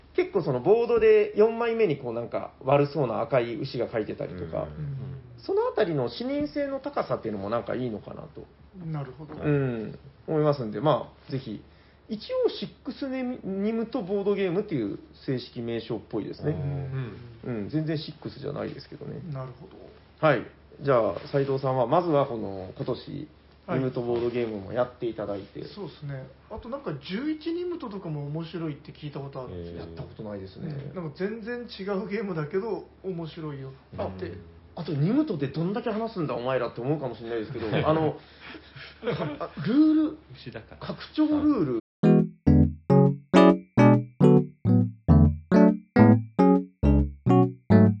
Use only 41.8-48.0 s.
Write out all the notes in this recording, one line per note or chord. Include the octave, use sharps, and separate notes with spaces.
E3 G#3 B3 F#4
E2 D3 G#3 B3 D4
C#3 F#3 C#4 G#4
F#3 C#4 E4 G#4 D5
B2 G#3 D4 G#4 D5
D3 F#3 B3 F#4 A4
A2 F#3 B3
E2 D3 A3
F#3 A3 D4
A2 G#3 B3
F#3 C#4 G#4
C#2 C#3 G#3 D4 G#4
B2 F#3 C#4 F#4
G#2 F#3 A3